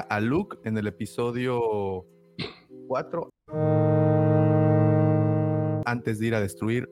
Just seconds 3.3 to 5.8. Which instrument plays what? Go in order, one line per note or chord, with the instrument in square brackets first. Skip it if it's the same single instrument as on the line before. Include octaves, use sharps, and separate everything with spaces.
[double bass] A2 D#3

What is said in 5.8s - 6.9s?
antes de ir a destruir